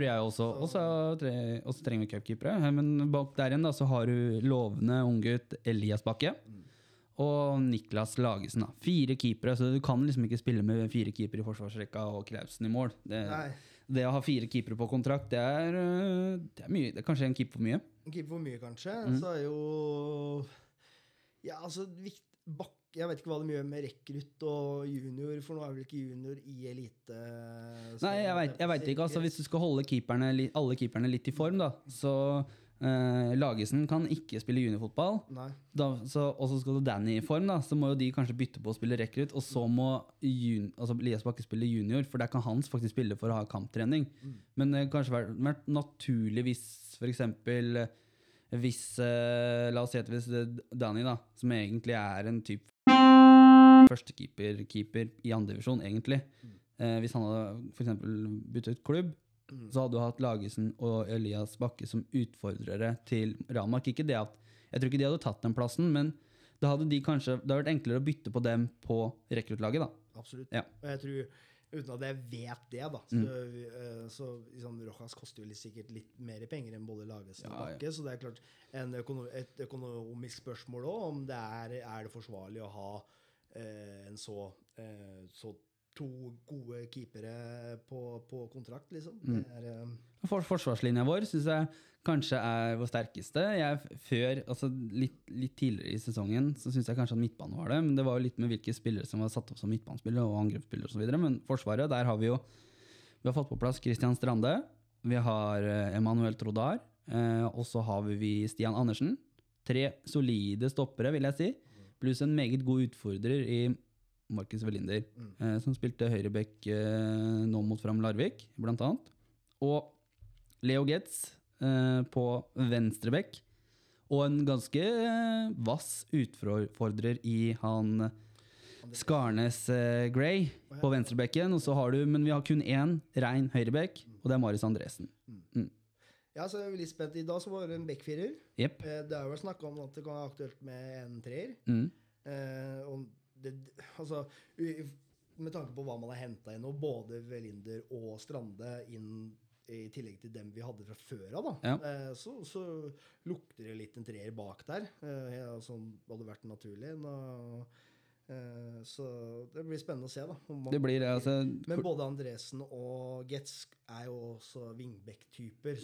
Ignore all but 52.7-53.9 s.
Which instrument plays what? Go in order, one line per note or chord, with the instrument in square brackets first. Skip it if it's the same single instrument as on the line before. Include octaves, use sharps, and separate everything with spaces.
[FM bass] C4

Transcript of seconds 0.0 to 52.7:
tror jeg også. Og så tre- trenger vi cupkeepere. Men bak der igjen da, så har du lovende unggutt Elias Bakke. Og Niklas Lagesen. da. Fire keepere, så du kan liksom ikke spille med fire keepere i forsvarsrekka og Klausen i mål. Det, det å ha fire keepere på kontrakt, det er, øh, det er, mye, det er kanskje en keeper for mye. En keeper for mye, kanskje. Mm. Så er jo Ja, altså vikt, bak, Jeg vet ikke hva de gjør med rekrutt og junior, for nå er vel ikke junior i elite Nei, jeg vet, ikke. altså Hvis du skal holde keeperne, alle keeperne litt i form, da, så eh, Lagesen kan ikke spille juniorfotball. Og så skal Danny i form, da, så må jo de kanskje bytte på å spille rekrutt. Og så må jun, altså Elias Bakke spille junior, for der kan han faktisk spille for å ha kamptrening. Men det har kanskje vært, vært naturlig hvis f.eks. Hvis, eh, la oss si at hvis eh, Danny, da, som egentlig er en type